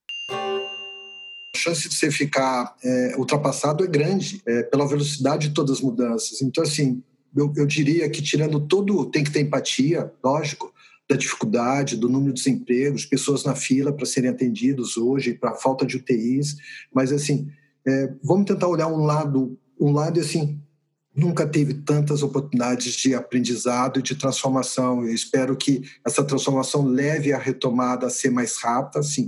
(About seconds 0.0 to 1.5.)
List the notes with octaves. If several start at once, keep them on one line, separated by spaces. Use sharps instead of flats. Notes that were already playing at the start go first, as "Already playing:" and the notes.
F7
A3 D4 G4 C5